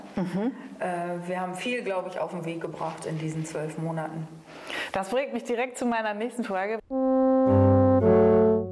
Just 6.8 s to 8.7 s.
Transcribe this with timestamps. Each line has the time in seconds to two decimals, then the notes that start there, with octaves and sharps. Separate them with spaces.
6.92 C4
7.47 G2
8.02 F#3 A3